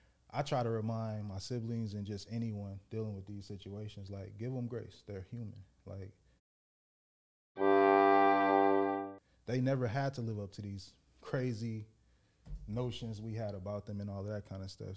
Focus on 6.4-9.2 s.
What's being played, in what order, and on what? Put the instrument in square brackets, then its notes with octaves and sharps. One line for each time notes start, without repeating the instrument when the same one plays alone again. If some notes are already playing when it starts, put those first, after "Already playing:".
[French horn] G2 [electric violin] G4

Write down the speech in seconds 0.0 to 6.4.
I try to remind my siblings and just anyone dealing with these situations, like give them grace. They're human. Like